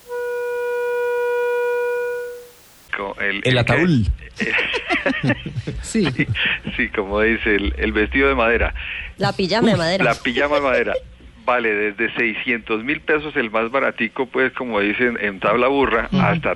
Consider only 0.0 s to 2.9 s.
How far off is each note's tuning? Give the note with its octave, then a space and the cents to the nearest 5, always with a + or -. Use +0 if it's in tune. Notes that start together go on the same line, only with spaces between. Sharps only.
B4 -35